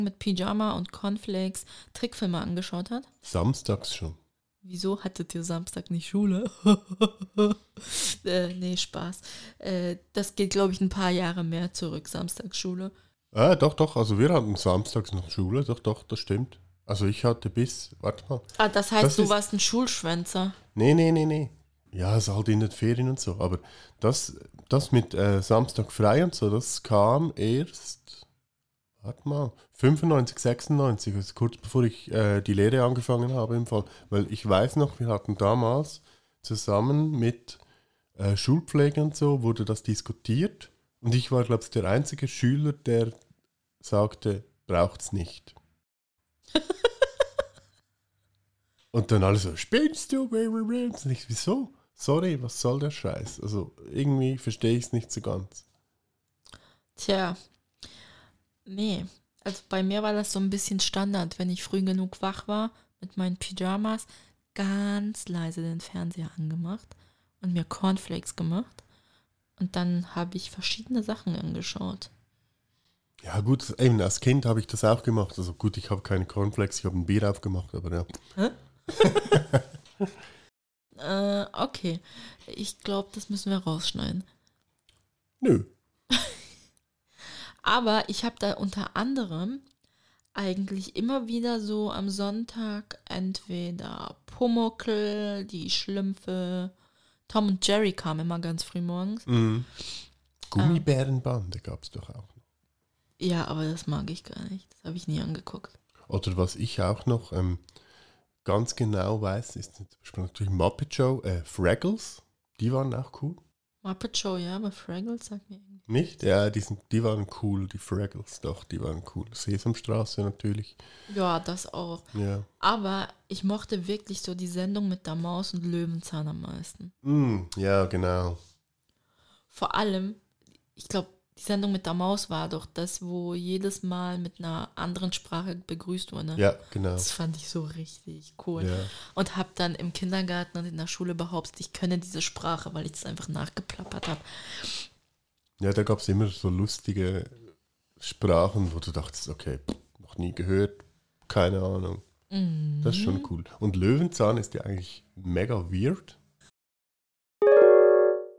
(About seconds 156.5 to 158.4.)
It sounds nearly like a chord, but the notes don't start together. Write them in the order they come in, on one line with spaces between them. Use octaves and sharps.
G#4 C#5 D5 A#4 F#4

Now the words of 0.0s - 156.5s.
mit Pyjama und Cornflakes Trickfilme angeschaut hat? Samstags schon. Wieso hattet ihr Samstag nicht Schule? äh, nee, Spaß. Äh, das geht, glaube ich, ein paar Jahre mehr zurück, Samstagsschule. Ah, doch, doch. Also wir hatten samstags noch Schule. Doch, doch, das stimmt. Also ich hatte bis, warte mal. Ah, das heißt, Das du warst ein Schulschwänzer. Nee, nee, nee, nee. Ja, es ist halt in den Ferien und so. Aber das, das mit äh, Samstag frei und so, das kam erst, warte mal, 95, 96, also kurz bevor ich äh, die Lehre angefangen habe im Fall. Weil ich weiß noch, wir hatten damals zusammen mit äh, Schulpflege und so, wurde das diskutiert. Und ich war, glaube ich, der einzige Schüler, der sagte, braucht es nicht. Und dann alle so, spinnst du? Und ich, wieso? Sorry, was soll der Scheiß? Also irgendwie verstehe ich es nicht so ganz. Tja, nee. Also bei mir war das so ein bisschen Standard, wenn ich früh genug wach war mit meinen Pyjamas, ganz leise den Fernseher angemacht und mir Cornflakes gemacht. Und dann habe ich verschiedene Sachen angeschaut. Ja, gut, eben als Kind habe ich das auch gemacht. Also gut, ich habe keine Cornflakes, ich habe ein Bier aufgemacht, aber ja. Äh, okay. Ich glaube, das müssen wir rausschneiden. Nö. Aber ich habe da unter anderem eigentlich immer wieder so am Sonntag entweder Pumuckel, die Schlümpfe, Tom und Jerry kamen immer ganz früh morgens. Mhm. Gummibärenbande gab es doch auch noch. Ja, aber das mag ich gar nicht. Das habe ich nie angeguckt. Oder was ich auch noch ähm, ganz genau weiß, ist zum Beispiel natürlich Muppet Show, äh, Fraggles, die waren auch cool. Muppet Show, ja, aber Fraggles sagt mir irgendwie. Nicht? Ja, die, sind, die waren cool, die Fraggles, doch, die waren cool. Sesamstraße natürlich. Ja, das auch. Ja. Aber ich mochte wirklich so die Sendung mit der Maus und Löwenzahn am meisten. Mm, ja, genau. Vor allem, ich glaube, die Sendung mit der Maus war doch das, wo jedes Mal mit einer anderen Sprache begrüßt wurde. Ja, genau. Das fand ich so richtig cool. Ja. Und habe dann im Kindergarten und in der Schule behauptet, ich könne diese Sprache, weil ich das einfach nachgeplappert habe. Ja, da gab es immer so lustige Sprachen, wo du dachtest, okay, noch nie gehört, keine Ahnung. Das ist schon cool. Und Löwenzahn ist ja eigentlich mega weird,